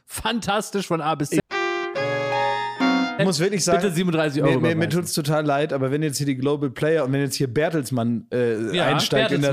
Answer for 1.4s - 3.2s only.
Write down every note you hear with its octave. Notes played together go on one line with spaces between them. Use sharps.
F4 G4
B2 D3 G#4 C#5 G#6
G#5 A#5 A6
F#3 B3 C4 D#4 F5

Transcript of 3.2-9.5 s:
Ich muss wirklich sagen, bitte 37 Euro mir, mir, mir tut's total leid, aber wenn jetzt hier die Global Player und wenn jetzt hier Bertelsmann äh, Ja, einsteigt in, das,